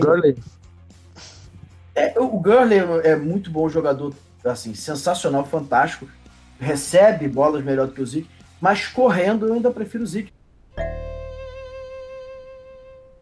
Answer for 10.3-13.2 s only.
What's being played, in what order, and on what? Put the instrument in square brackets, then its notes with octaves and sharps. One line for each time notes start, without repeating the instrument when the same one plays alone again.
[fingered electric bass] D#1 [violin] C5 [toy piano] D5 E5 F#5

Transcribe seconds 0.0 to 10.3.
Gurley. É, o Gurley é muito bom jogador, assim, sensacional, fantástico. Recebe bolas melhor do que o Zeke, mas correndo eu ainda prefiro o Zeke.